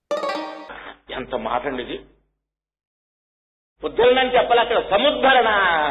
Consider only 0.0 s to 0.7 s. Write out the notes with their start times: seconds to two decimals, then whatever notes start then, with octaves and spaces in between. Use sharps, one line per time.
0.11 D5
0.17 D#5
0.23 C#5
0.29 G4
0.35 D#4